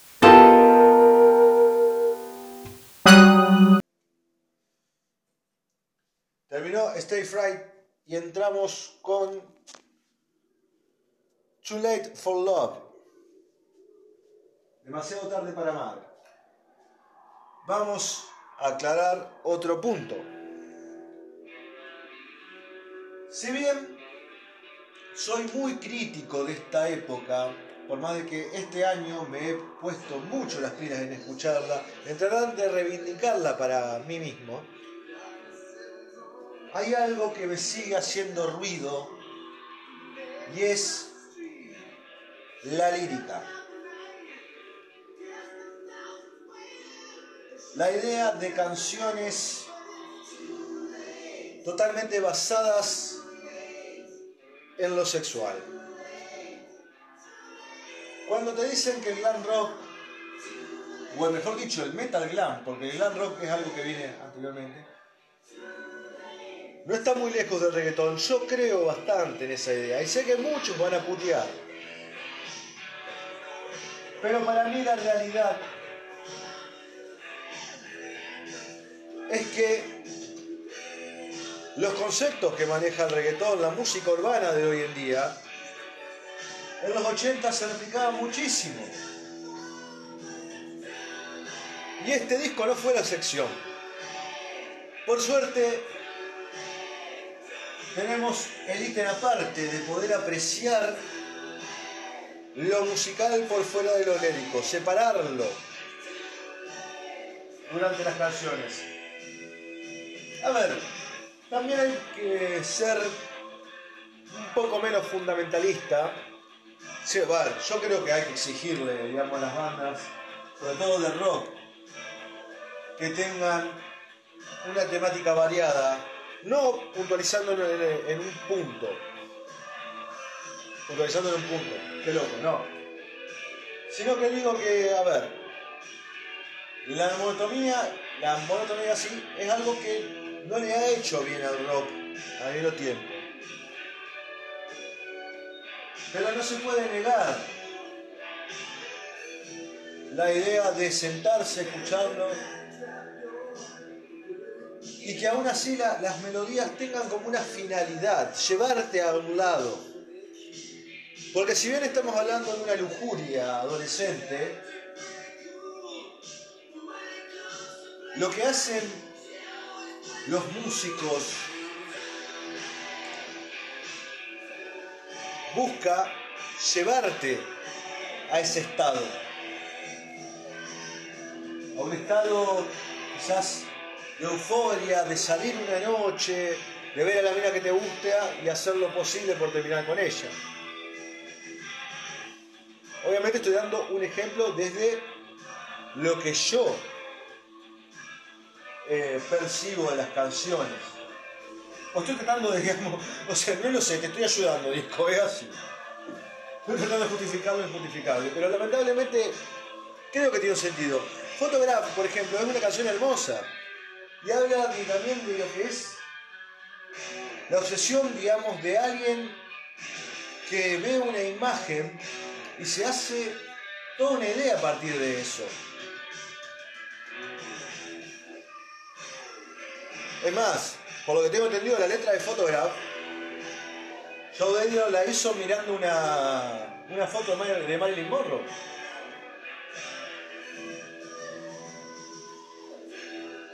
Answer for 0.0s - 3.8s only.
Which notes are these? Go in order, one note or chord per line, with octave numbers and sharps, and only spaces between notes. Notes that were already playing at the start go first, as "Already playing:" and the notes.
B3 F4 G4 A4 A#4 D#5 A5
F#3 G3 D#6 F#6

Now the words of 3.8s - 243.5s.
Terminó Stay Fright y entramos con Too Late for Love. Demasiado tarde para amar vamos a aclarar otro punto. Si bien soy muy crítico de esta época, por más de que este año me he puesto mucho las pilas en escucharla, en tratar de reivindicarla para mí mismo, hay algo que me sigue haciendo ruido y es la lírica. La idea de canciones totalmente basadas en lo sexual. Cuando te dicen que el glam rock, o mejor dicho, el metal glam, porque el glam rock es algo que viene anteriormente, no está muy lejos del reggaetón. Yo creo bastante en esa idea y sé que muchos van a putear. Pero para mí la realidad es que los conceptos que maneja el reggaetón, la música urbana de hoy en día, en los 80 se replicaba muchísimo. Y este disco no fue la sección. Por suerte, tenemos el ítem aparte de poder apreciar lo musical por fuera de lo lírico, separarlo durante las canciones. A ver, también hay que ser un poco menos fundamentalista. Sí, yo creo que hay que exigirle, digamos, a las bandas, sobre todo de rock, que tengan una temática variada, no puntualizando en, un punto, puntualizando en un punto, qué loco, no, sino que digo que, a ver, la monotomía, la monotomía sí, es algo que no le ha hecho bien al rock a mismo tiempo. Pero no se puede negar la idea de sentarse escuchando y que aún así las melodías tengan como una finalidad, llevarte a un lado. Porque si bien estamos hablando de una lujuria adolescente, lo que hacen los músicos busca llevarte a ese estado, a un estado quizás de euforia, de salir una noche, de ver a la mina que te gusta y hacer lo posible por terminar con ella. Obviamente estoy dando un ejemplo desde lo que yo eh, percibo de las canciones. O estoy tratando de, digamos, o sea, no lo sé, te estoy ayudando, disco, es así. Estoy tratando de justificar lo injustificable, pero lamentablemente creo que tiene un sentido. Photograph, por ejemplo, es una canción hermosa y habla también de lo que es la obsesión, digamos, de alguien que ve una imagen y se hace toda una idea a partir de eso. Es más, por lo que tengo entendido, la letra de Photograph, Joe Daniel la hizo mirando una, una foto de Marilyn Monroe.